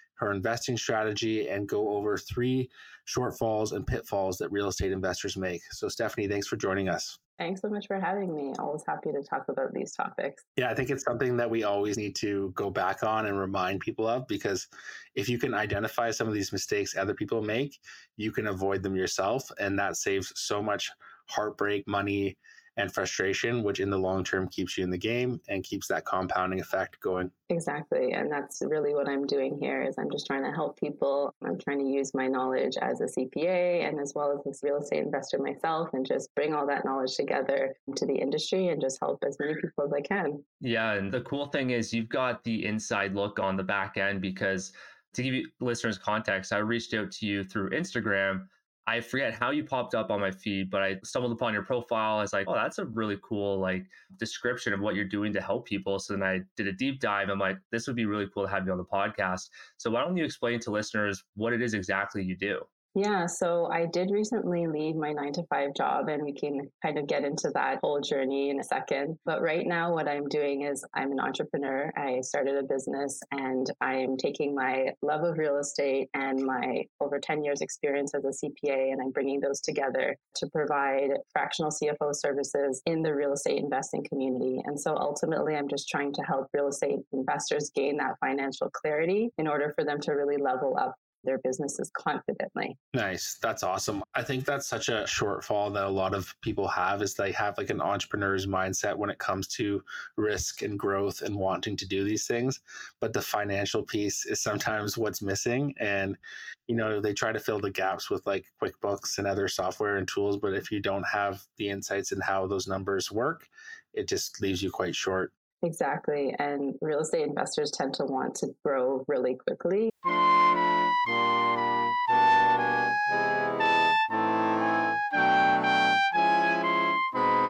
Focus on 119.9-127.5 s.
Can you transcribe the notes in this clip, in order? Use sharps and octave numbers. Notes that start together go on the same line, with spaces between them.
F3 A3 D4 C6
B5
A#2 G3 A#3 D4 C6
B5
B2 G3 A#3 D4 A5
G#5
C3 E3 G#3 B3 E4
A5
A2 E3 A3 C4 D#4 A5
G#5
B2 F#3 A3 D4 G5
G5
F3 G#3 C#4 E4 G#5
C6
B2 G#3 C4 D#4 B5